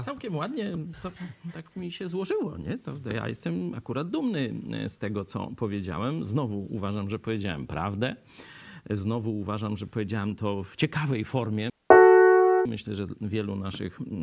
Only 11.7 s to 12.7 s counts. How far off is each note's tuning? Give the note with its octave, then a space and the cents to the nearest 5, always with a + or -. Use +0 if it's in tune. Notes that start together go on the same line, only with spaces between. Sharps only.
F#4 +0 A4 +10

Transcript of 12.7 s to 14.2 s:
Myślę, że wielu naszych